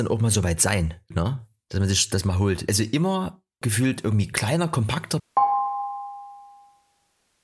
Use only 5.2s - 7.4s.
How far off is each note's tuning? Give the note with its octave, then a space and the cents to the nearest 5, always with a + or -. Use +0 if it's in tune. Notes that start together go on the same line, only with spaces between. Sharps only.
G#5 -45 C6 +0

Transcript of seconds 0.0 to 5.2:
dann auch mal so weit sein, ne? dass man sich das mal holt. Also immer gefühlt irgendwie kleiner, kompakter,